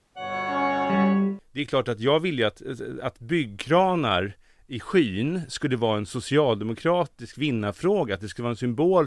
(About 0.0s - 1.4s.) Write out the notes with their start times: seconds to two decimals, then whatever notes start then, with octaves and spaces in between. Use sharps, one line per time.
0.17 G1 B2 C#5 F#5
0.49 C#4
0.90 G3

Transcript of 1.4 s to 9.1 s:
det är klart att jag vill ju att, att byggkranar i skyn skulle vara en socialdemokratisk vinnarfråga, att det skulle vara en symbol